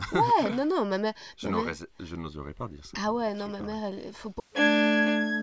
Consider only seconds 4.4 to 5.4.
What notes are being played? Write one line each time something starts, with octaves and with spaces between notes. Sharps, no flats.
A3 D4 G#6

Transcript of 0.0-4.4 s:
Ouais, non, non, ma mère. je ma mère- n'aurais- je n'oserais pas dire ça. ah ouais, non, ma pas- mère, elle, faut...